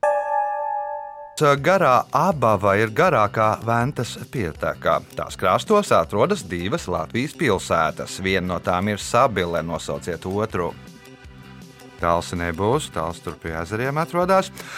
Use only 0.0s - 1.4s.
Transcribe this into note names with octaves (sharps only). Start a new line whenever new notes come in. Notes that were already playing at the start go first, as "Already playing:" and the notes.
D5 G#5 A5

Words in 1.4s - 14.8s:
garā abava ir garākā Ventas pieteka. Tās krastos atrodas divas Latvijas pilsētas. Viena no tām ir Sabile, nosauciet otru. Tāls nebūs, tāls tur pie ezeriem atrodas.